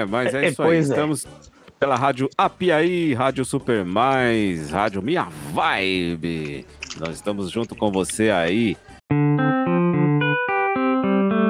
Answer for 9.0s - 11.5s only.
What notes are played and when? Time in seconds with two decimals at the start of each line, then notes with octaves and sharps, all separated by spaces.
9.11 D3
9.39 C4
9.66 F3
9.93 D3
10.21 B4
10.49 G4
10.76 C4
11.04 G3
11.31 A3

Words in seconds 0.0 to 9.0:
Mas é É, isso aí. é. Estamos pela Rádio Apiaí, Rádio Super Mais, Rádio Minha Vibe. Nós estamos junto com você aí.